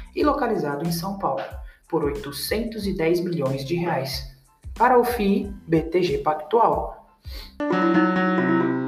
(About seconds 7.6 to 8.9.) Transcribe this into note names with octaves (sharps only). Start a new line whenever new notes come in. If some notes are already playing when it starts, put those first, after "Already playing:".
Already playing: D4
F#3 F4
E4
F#3 D#4
F#3
C3 F4
E4
C3 F4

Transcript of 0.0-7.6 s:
e localizado em São Paulo, por 810 milhões de reais, para o FII BTG Pactual